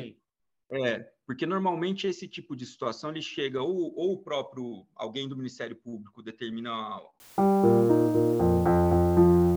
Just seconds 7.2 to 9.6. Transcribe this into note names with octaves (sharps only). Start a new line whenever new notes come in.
G3
A#2
D#4
A#2
F2
F2
F2
F3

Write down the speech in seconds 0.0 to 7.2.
dentro. É, porque normalmente esse tipo de situação ele chega ou, ou o próprio alguém do Ministério Público determina